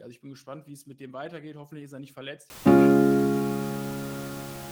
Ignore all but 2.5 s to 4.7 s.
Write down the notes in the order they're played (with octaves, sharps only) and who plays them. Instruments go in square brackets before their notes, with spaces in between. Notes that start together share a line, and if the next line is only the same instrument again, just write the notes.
[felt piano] C#3 G#3 C#4 F4